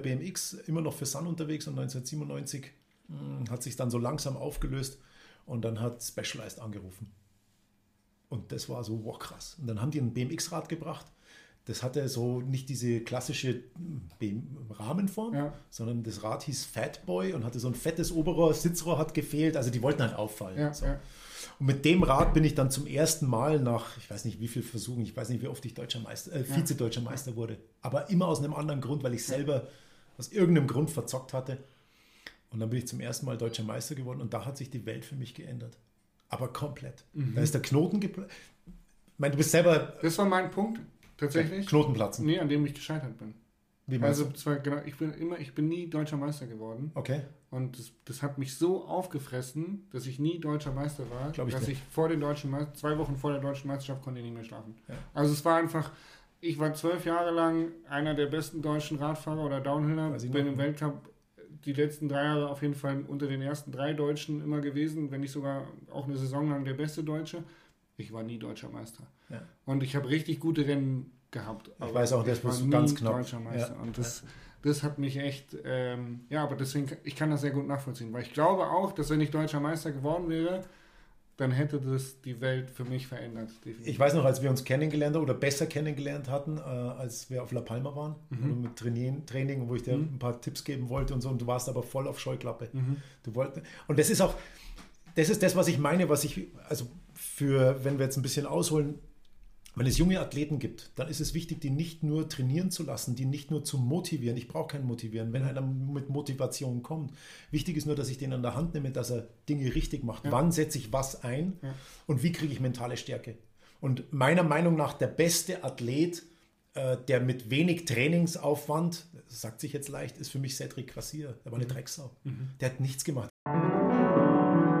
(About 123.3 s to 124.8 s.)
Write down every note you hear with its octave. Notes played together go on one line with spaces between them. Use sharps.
D3
E3
F#3
G3
A3 C4
B3
F#3 A3
E3
D3
F#3
E3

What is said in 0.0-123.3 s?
BMX, immer noch für Sun unterwegs und 1997 mh, hat sich dann so langsam aufgelöst und dann hat Specialized angerufen. Und das war so, wow, krass. Und dann haben die ein BMX-Rad gebracht. Das hatte so nicht diese klassische BM Rahmenform, Ja. sondern das Rad hieß Fatboy und hatte so ein fettes Oberrohr, Sitzrohr hat gefehlt. Also die wollten halt auffallen. Ja, so. ja. Und mit dem Rad bin ich dann zum ersten Mal nach, ich weiß nicht wie viel Versuchen, ich weiß nicht wie oft ich deutscher Meister, äh, Vize-Deutscher Meister wurde. Aber immer aus einem anderen Grund, weil ich selber aus irgendeinem Grund verzockt hatte. Und dann bin ich zum ersten Mal deutscher Meister geworden und da hat sich die Welt für mich geändert. Aber komplett. Mhm. Da ist der Knoten geplatzt. Ich meine, du bist selber Das war mein Punkt, tatsächlich. Knotenplatzen. Nee, an dem ich gescheitert bin. Wie Also zwar genau, ich bin immer, ich bin nie deutscher Meister geworden. Okay. Und das, das hat mich so aufgefressen, dass ich nie deutscher Meister war, Glaub ich dass dir. ich vor den deutschen Meister, zwei Wochen vor der deutschen Meisterschaft konnte ich nicht mehr schlafen. Ja. Also es war einfach, ich war zwölf Jahre lang einer der besten deutschen Radfahrer oder Downhiller, bin noch. im Weltcup die letzten drei Jahre auf jeden Fall unter den ersten drei Deutschen immer gewesen, wenn nicht sogar auch eine Saison lang der beste Deutsche. Ich war nie deutscher Meister. Ja. Und ich habe richtig gute Rennen gehabt. aber weiß auch, das ich nie ganz knapp. deutscher Meister. Ja. Und das, das hat mich echt, ähm, ja, aber deswegen, ich kann das sehr gut nachvollziehen, weil ich glaube auch, dass wenn ich deutscher Meister geworden wäre, dann hätte das die Welt für mich verändert. definitiv. Ich weiß noch, als wir uns kennengelernt oder besser kennengelernt hatten, äh, als wir auf La Palma waren, Mhm. mit Trainieren, Training, wo ich dir ein paar Tipps geben wollte und so, und du warst aber voll auf Scheuklappe. Mhm. Du wolltest, und das ist auch, das ist das, was ich meine, was ich, also für, wenn wir jetzt ein bisschen ausholen, wenn es junge Athleten gibt, dann ist es wichtig, die nicht nur trainieren zu lassen, die nicht nur zu motivieren. Ich brauche kein Motivieren, wenn einer mit Motivation kommt. Wichtig ist nur, dass ich den an der Hand nehme, dass er Dinge richtig macht. Wann setze ich was ein Ja. und wie kriege ich mentale Stärke? Und meiner Meinung nach der beste Athlet, äh, der mit wenig Trainingsaufwand, sagt sich jetzt leicht, ist für mich Cedric Grassier. Der war eine Drecksau. Der hat nichts gemacht.